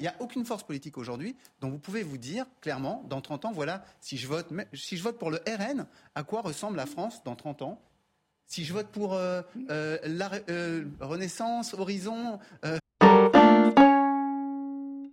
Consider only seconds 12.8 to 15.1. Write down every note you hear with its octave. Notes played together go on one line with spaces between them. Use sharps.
F#3 G3 A4 A#4
A3 A#3 D4 F4
C#4 C#5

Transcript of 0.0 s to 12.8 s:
Il n'y a aucune force politique aujourd'hui dont vous pouvez vous dire clairement, dans 30 ans, voilà, si je vote, si je vote pour le RN, à quoi ressemble la France dans 30 ans si je vote pour euh, euh, la euh, Renaissance, Horizon,